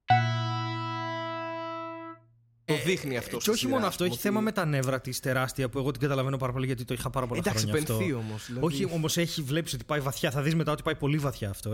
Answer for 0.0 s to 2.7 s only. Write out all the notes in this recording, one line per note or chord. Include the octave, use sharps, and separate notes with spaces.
A#2 E4 F#5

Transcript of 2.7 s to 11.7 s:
Το δείχνει αυτό Και στη όχι σειρά, μόνο ας αυτό, πούμε, έχει ότι- θέμα με τα νεύρα της τεράστια που εγώ την καταλαβαίνω πάρα πολύ γιατί το είχα πάρα πολλά Εντάξει, χρόνια. πενθεί αυτό. όμως, δηλαδή. Όχι, όμως έχει βλέπει ότι πάει βαθιά. Θα δεις μετά ότι πάει πολύ βαθιά αυτό.